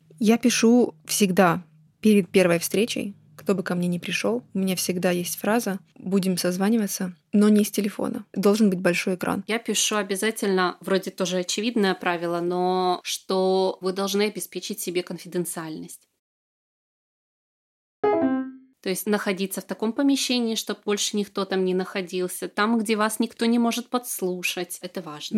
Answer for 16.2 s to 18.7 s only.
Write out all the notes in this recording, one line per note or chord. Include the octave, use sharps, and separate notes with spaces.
G#4
E4
C4